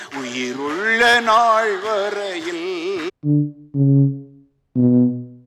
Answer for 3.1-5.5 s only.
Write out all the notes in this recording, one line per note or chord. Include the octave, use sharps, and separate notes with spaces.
D3
C#3
B2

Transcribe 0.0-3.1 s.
உயிருள்ள நாள் வரையில்